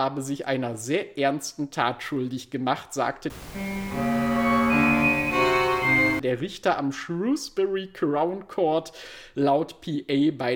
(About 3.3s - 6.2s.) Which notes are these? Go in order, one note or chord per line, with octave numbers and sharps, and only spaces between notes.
G3
D#2 C#3
C#6
D3 D#7
C3 F#4 C5
G#2 C3 C7